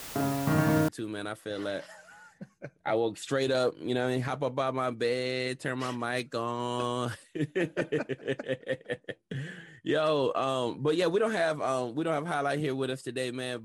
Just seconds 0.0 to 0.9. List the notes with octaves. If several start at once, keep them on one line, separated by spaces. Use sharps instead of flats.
C#3
D#3
D#3
D#3